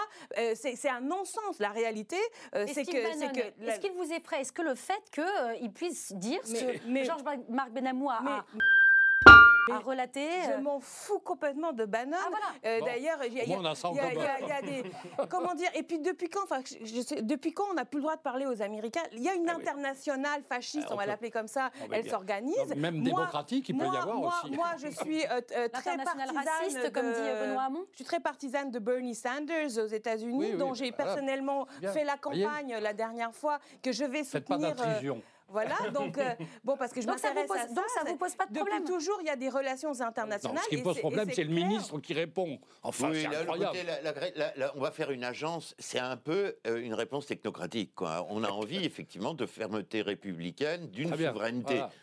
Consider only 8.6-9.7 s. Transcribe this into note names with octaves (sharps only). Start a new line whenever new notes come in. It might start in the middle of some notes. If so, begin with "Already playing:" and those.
Already playing: G6
D6 F6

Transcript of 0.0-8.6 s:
Euh, c'est un non-sens. La réalité, euh, c'est que. Est-ce qu'il vous effraie? Est-ce que le fait qu'il euh, puisse dire ce que Georges-Marc Benamou a,